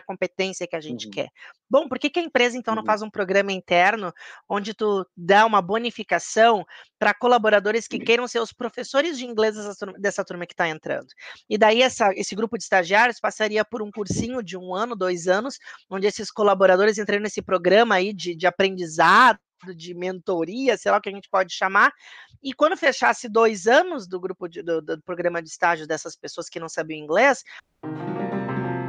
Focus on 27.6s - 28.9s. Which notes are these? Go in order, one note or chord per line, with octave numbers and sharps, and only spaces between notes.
C3 D#3
D#3 F3
F#3
G3 A#3
C3 G3
C3 G3
F#3
F3